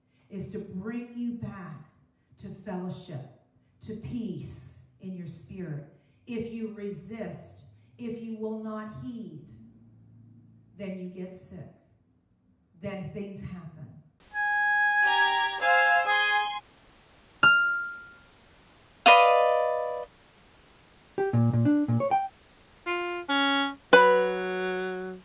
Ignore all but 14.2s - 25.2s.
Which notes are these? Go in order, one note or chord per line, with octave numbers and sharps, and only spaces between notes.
G#5
G4 A#5 G#6
C5 F5 G#5 E6
G#4 G#5 C6
F6
B4 D5 D#5 F5
G4
A#2
A#2
D4
A#2
C#5
G5
F4
C#4
F#3 B4 B5